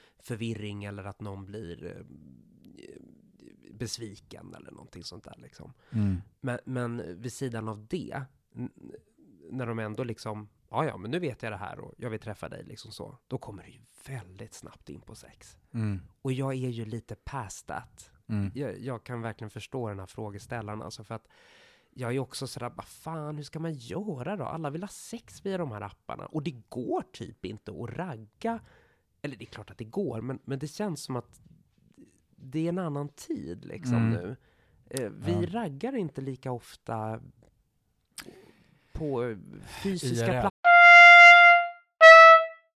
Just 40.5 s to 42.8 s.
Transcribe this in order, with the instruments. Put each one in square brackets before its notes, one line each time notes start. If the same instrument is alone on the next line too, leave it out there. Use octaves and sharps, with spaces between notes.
[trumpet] F5
E5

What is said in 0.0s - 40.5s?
förvirring eller att någon blir eh, besviken eller någonting sånt där liksom. mm. Men, men vid sidan av det, när de ändå liksom, ja ja, men nu vet jag det här och jag vill träffa dig liksom så, då kommer det ju väldigt snabbt in på sex. Mm. Och jag är ju lite past that. Mm. Jag, jag kan verkligen förstå den här frågeställaren alltså för att jag är också sådär, vad fan, hur ska man göra då? Alla vill ha sex via de här apparna och det går typ inte att ragga. Eller det är klart att det går, men, men det känns som att det är en annan tid liksom Mm. nu. Eh, vi Ja. raggar inte lika ofta på eh, fysiska IRL.